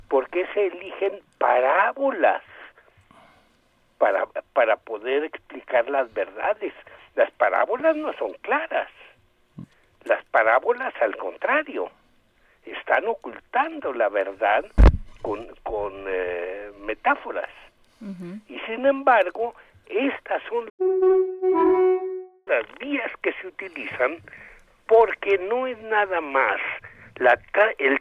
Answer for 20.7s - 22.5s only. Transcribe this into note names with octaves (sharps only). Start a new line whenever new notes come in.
F#4
F#4
F#4
E4
F#4